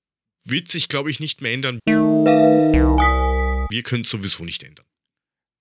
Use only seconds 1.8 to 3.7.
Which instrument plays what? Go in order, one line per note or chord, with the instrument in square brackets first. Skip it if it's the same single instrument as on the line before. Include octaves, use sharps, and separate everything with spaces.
[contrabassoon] D#3 [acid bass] A3
[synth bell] B4 E5 F5
[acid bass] C2
[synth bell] G#5 D#6 B6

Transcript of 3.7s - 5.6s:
Wir können es sowieso nicht ändern.